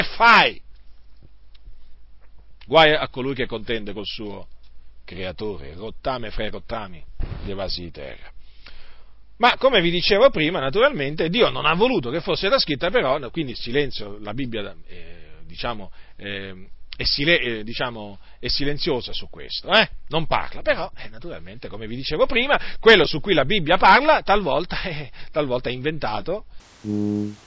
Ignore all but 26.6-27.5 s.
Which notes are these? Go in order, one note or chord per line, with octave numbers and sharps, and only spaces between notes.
G#2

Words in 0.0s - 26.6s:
fai? Guai a colui che contende col suo creatore, rottame fra i rottami gli evasi di terra. Ma come vi dicevo prima, naturalmente Dio non ha voluto che fosse trascritta però, quindi il silenzio, la Bibbia eh, diciamo, eh, è, sile, eh, diciamo, è, silenziosa su questo, eh? non parla, però eh, naturalmente, come vi dicevo prima, quello su cui la Bibbia parla talvolta, talvolta è inventato,